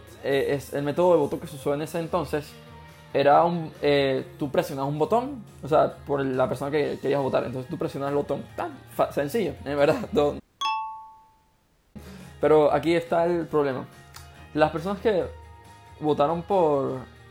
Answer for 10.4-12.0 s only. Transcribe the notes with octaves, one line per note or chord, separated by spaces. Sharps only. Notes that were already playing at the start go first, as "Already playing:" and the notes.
A5 C#6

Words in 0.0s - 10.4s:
eh, el método de voto que se usó en ese entonces era un, eh, tú presionas un botón, o sea, por la persona que querías votar, entonces tú presionas el botón, tan sencillo, en verdad.